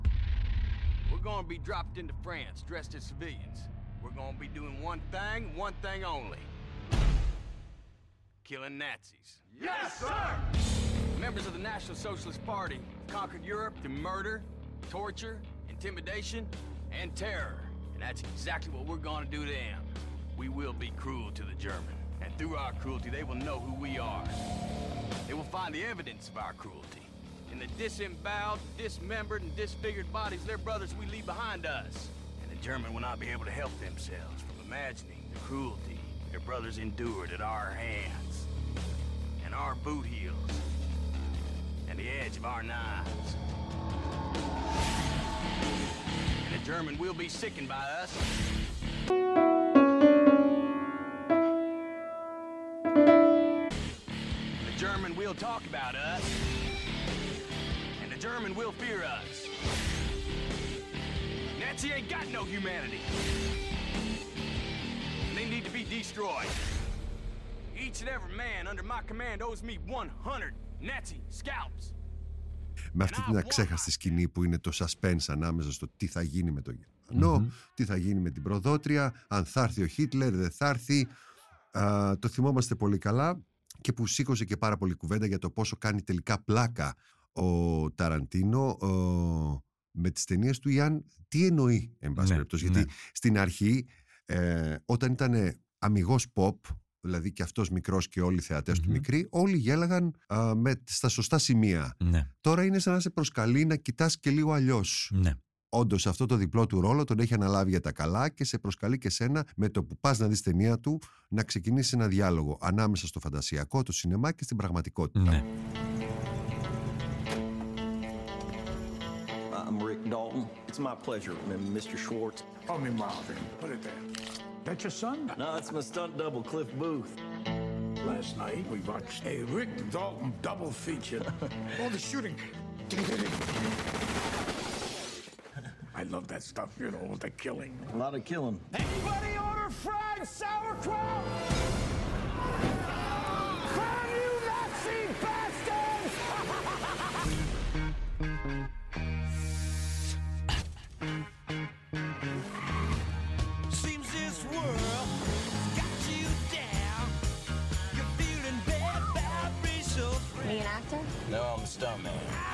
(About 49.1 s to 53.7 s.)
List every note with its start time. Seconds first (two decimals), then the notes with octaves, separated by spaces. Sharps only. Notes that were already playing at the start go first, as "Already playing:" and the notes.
Already playing: F#4
49.36 E4
49.75 C#4
50.01 D4
50.26 C#4
51.30 E4
52.85 E4
52.95 D4
53.07 E4